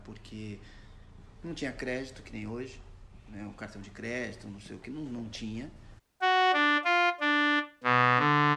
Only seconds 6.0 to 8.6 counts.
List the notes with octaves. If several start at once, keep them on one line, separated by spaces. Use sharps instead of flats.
F#4
D4
F4
D4
B2
D3